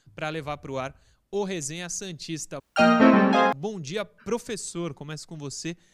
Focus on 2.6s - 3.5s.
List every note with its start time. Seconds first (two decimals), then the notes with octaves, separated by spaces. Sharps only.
2.76 F3 A#3 D#5 G5 F6
3.00 A3 C4 E4 C#5
3.13 G3 G#3 C4 A4
3.33 C5 D#5 F5 G#5